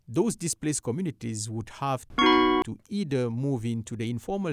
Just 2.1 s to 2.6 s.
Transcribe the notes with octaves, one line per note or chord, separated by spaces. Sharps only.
B3 D#4 F#4 B5 C#6
C#6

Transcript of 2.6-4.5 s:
to either move into the informal